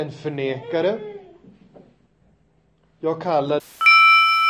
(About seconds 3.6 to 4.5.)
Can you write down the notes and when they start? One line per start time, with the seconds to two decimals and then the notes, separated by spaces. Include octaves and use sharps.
3.81 E6
3.86 D7
3.91 E6